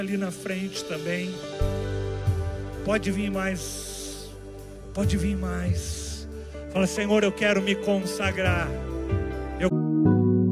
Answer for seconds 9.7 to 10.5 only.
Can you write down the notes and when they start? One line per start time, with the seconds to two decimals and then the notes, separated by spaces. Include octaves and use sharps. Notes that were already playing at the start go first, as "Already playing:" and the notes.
Already playing: D#3 A#3 D#4 F#4
10.05 G#2 F#3 B3 F#4